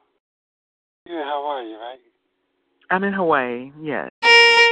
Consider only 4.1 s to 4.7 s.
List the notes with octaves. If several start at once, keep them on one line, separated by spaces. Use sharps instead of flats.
A#4